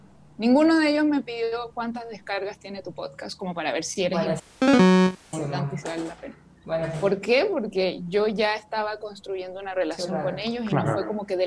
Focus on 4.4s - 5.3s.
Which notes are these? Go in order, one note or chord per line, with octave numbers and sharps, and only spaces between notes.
C4
C#4
B3
F#3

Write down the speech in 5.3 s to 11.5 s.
importante y si vale la pena. ¿Por qué? Porque yo ya estaba construyendo una relación con ellos y no fue como que de